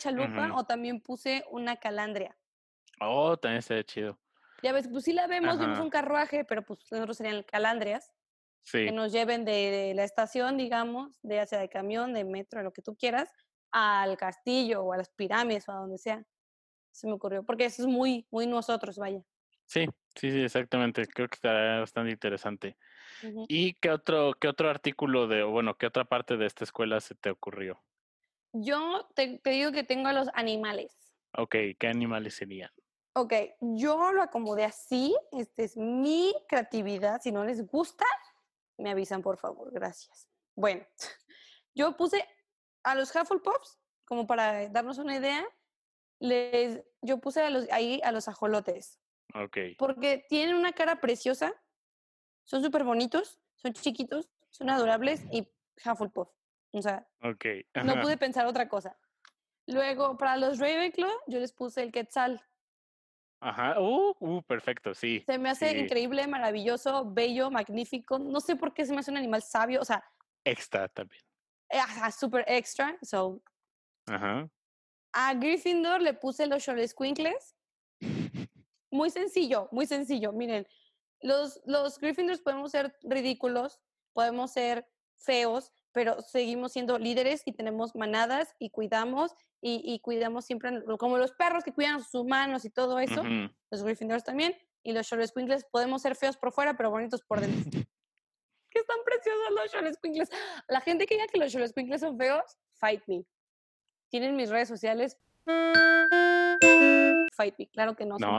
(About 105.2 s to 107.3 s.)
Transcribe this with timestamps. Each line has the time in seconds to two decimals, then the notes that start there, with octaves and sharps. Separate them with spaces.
105.48 E4
105.75 G6
106.12 F4
106.62 E4 C5 E7
106.80 C#4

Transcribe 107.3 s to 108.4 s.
fight me. Claro que no, no